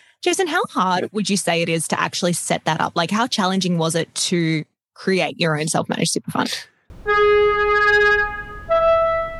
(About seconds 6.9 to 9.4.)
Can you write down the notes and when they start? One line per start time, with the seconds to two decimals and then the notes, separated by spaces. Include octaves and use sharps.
7.08 G#4
8.70 E5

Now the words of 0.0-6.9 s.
Jason, how hard would you say it is to actually set that up? Like, how challenging was it to create your own self managed super fund?